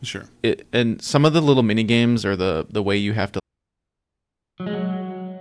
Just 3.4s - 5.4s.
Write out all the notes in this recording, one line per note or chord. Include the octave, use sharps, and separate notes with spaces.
F#3
G#3
F#3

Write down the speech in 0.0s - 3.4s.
Sure. It, and some of the little mini games or the the way you have to